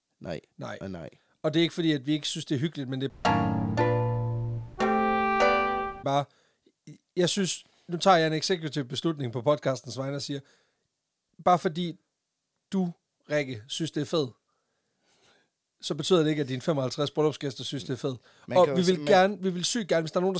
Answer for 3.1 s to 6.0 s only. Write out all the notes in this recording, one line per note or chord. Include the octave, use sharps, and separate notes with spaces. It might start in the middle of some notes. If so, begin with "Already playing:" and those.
F#2 A2 D#3 A#3 C#4 D4
A#2 D4 F4 B4
G3 A3 C4 G4
B3 D5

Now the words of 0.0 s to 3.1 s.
Nej, Nej. nej, nej. Og det er ikke fordi, at vi ikke synes, det er hyggeligt, men det er